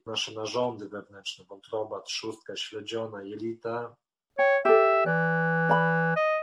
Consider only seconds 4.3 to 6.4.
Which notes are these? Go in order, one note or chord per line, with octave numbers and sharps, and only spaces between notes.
C#5 G5
G4 A4 E5
E3 D5
D5 B5
D#5